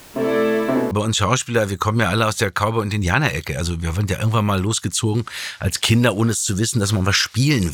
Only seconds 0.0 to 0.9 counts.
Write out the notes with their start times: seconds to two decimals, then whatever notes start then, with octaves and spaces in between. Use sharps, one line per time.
0.16 C3 A3 E4 A4 D5
0.68 C3
0.76 B2